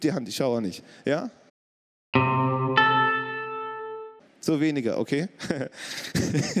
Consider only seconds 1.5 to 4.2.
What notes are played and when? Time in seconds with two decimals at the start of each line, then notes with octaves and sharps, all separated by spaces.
2.15 C3
2.77 A4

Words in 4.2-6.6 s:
So weniger, okay?